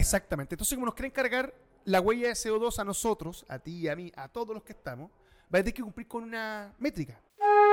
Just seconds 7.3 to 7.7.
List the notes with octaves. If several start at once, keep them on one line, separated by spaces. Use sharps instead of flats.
G#4 G#5